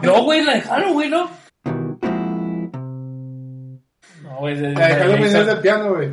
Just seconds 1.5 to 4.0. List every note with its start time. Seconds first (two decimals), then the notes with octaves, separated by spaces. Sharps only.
1.66 B2 D#3 E3 G3
2.03 F3 G#3 A#3 C4 E4 F#4
2.74 C3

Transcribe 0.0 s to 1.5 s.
No, güey, la de Halloween, ¿no?